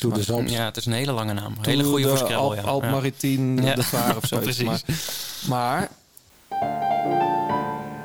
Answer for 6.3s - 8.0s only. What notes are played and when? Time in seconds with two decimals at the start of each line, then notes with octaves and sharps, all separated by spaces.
6.52 G5
6.61 D2 F5
6.82 G5
6.91 F5
7.05 D3 F3
7.11 G5
7.20 A5
7.49 D2 B5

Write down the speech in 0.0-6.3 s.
De. Ja, het is een hele lange naam. Hele goede de voor Scrabble, Alp, ja. Alp Ja. Maritime Ja. de Vaar of zo. Precies. Maar, maar